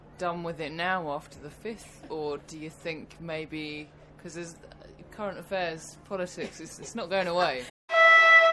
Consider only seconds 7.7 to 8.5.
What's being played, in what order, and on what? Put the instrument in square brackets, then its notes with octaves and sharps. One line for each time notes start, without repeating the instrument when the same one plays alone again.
[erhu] E5